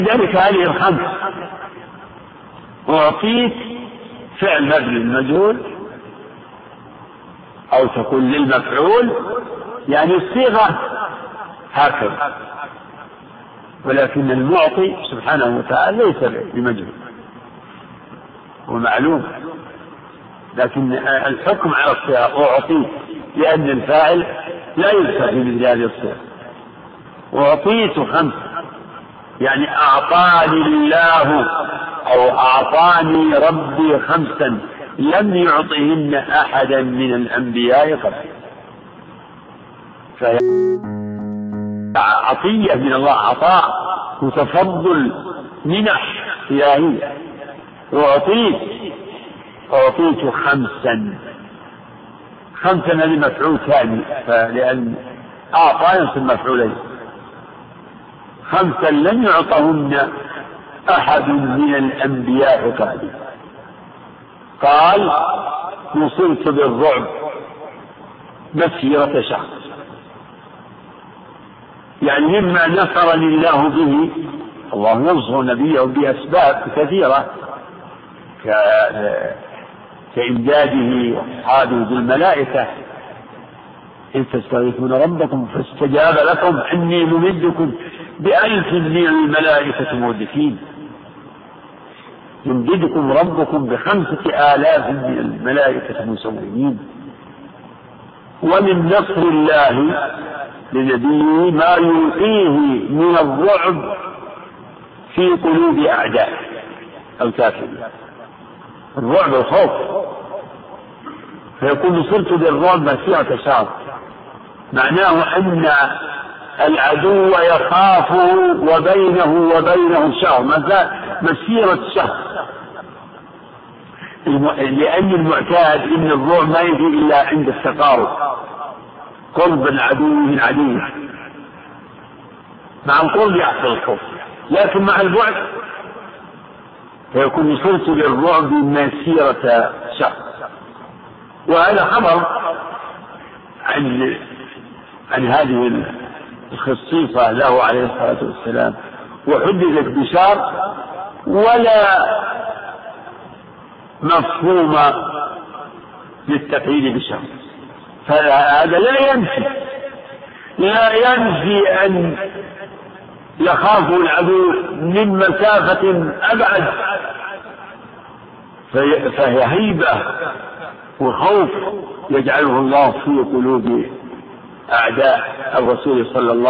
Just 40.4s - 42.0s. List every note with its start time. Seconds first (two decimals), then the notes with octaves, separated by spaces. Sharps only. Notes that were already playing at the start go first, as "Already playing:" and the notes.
Already playing: B2 F#4
40.48 G#3
40.84 G#2
41.19 G#2
41.52 G#2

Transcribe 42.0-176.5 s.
عطية من الله عطاء وتفضل منح إلهية. أعطيت أعطيت خمسا. خمسا هذه مفعول ثاني لأن أعطى ينصب مفعولين خمسا لم يعطهن أحد من الأنبياء قبلي قال نصرت بالرعب مسيرة شهر يعني مما نصرني الله به. الله ينصر نبيه بأسباب كثيرة. كإمداده وأصحابه بالملائكة. إن تستغيثون ربكم فاستجاب لكم. إني ممدكم بألف من الملائكة مردفين. يمددكم ربكم بخمسة آلاف من الملائكة مسومين ومن نصر الله لنبيه ما يلقيه من الرعب في قلوب أعدائه الكافرين الرعب الخوف. فيكون نصرت بالرعب مسيرة شهر معناه أن العدو يخاف وبينه وبينه شهر مسيرة شهر لأن المعتاد أن الروع ما يجي إلا عند التقارب. قرب العدو من عدو. مع القرب يحصل الخوف لكن مع البعد فيكون صرت للرعب مسيرة شهر وهذا خبر عن عن هذه الخصيصة له عليه الصلاة والسلام. وحدثت بشار ولا مفهوم للتقييد بالشر فهذا لا ينفي. لا ينفي أن يخاف العدو من مسافة أبعد. فهي هيبة وخوف يجعله الله في قلوب أعداء الرسول صلى الله